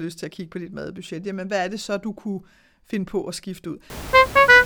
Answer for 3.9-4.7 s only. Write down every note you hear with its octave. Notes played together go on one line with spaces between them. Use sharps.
C5
C#5
B4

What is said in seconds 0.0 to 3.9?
lyst til at kigge på dit madbudget. Jamen hvad er det så, du kunne finde på at skifte ud?